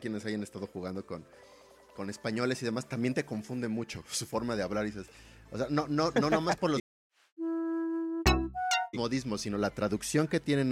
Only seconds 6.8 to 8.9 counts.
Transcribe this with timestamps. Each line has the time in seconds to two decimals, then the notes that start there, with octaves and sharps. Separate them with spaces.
7.38 E4
8.26 C2 E4 F#4 E6
8.54 F#5
8.71 F5 A#5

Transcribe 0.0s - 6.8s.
quiénes hayan estado jugando con, con españoles y demás, también te confunde mucho su forma de hablar y dices o sea, no, no, no nomás por los